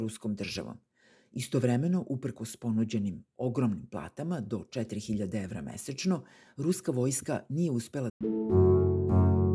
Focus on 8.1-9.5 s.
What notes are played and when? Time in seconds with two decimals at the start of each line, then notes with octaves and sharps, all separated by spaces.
8.21 A3 E4 A4
8.50 F#2 C#3 E3 A3 F#4
8.80 A3 E4 A4
9.09 F#2 C#3 A3 E4
9.38 E3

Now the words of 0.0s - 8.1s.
ruskom državom– Istovremeno, uprkos ponuđenim ogromnim platama do 4000 evra mesečno, ruska vojska nije uspela